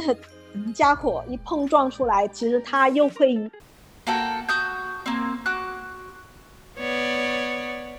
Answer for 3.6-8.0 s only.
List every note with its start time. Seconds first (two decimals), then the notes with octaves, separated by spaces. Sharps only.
4.07 A#3 F#4 A4 G5
4.49 F#4 D#6 G6
5.06 A#3 C4
5.46 F#4 D6 F#6
6.78 B3 C#5 D5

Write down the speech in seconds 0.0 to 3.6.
家伙一碰撞出来，其实它又会